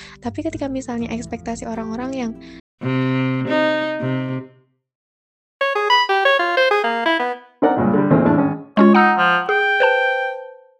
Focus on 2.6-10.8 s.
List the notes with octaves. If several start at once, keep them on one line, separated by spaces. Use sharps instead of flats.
C3
D#4
C3
C#5
G#4
B5
G4
C#5
F4
C5
G#4
A#3
E4
B3
C4 D#4 A#4 D5 F#5 A#5
C#2 G2 A#2
D3 G3
E2 A#2 D#3 A3 C4 C#4
E2 A2 D4 A5
G#1 C#4
G#3 C#4 F4 C#5
D#4 F#5 A#5 E6
F3
G#4 G5
B4 C5 A5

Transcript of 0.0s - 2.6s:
Tapi ketika misalnya ekspektasi orang-orang yang